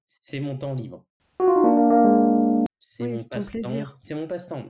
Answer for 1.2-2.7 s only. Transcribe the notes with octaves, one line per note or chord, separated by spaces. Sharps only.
F#4
F4
D#4
A#3 D4
A#3
A#3
G#3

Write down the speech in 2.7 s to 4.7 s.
C'est Oui, mon passe-temps. C'est mon passe-temps.